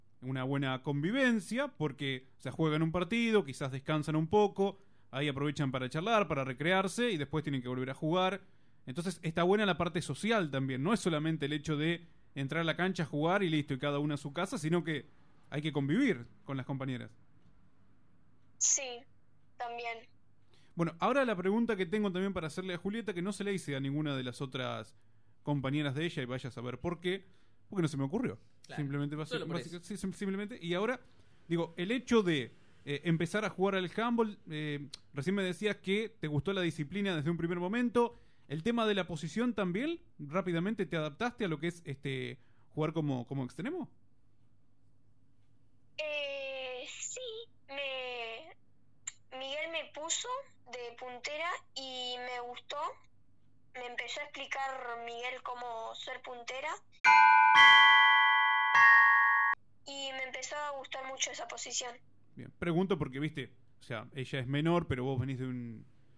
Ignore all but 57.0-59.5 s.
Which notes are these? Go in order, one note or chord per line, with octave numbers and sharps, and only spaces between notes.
A5 B5 F#6 G6 C7 D7
C#6 G#6 B6 C7 G7
A#5 C#6 G#6 A#6 C7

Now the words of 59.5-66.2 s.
y me empezó a gustar mucho esa posición. Bien, pregunto porque, viste, o sea, ella es menor, pero vos venís de un